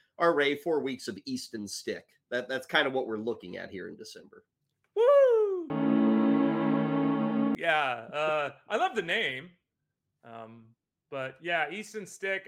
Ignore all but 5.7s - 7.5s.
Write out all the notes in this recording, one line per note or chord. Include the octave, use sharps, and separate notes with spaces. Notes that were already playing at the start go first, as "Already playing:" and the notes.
Already playing: D#3 A3 C#4
E4